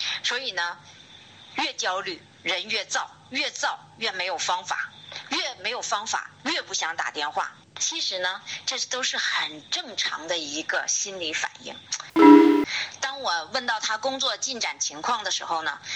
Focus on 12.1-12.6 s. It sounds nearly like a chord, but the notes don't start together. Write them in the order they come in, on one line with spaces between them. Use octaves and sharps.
E4 G#4 D4 G4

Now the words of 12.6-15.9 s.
当我问到他工作进展情况的时候呢，